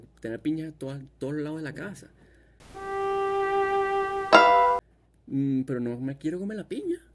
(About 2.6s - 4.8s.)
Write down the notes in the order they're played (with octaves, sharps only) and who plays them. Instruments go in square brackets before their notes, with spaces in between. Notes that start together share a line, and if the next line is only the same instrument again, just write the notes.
[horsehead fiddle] G4
[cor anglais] B4 [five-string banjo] E5 F5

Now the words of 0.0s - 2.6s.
tener piña a todos, todos lados de la casa.